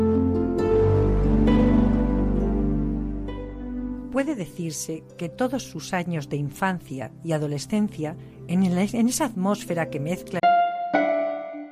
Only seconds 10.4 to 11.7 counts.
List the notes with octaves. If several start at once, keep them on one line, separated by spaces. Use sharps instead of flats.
F5
D4 E5 F#5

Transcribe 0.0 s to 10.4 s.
Puede decirse que todos sus años de infancia y adolescencia, en, esa atmósfera que mezcla